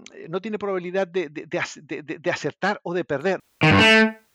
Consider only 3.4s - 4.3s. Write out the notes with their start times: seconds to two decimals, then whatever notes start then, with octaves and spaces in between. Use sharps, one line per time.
3.63 D#3
3.71 G2
3.78 A3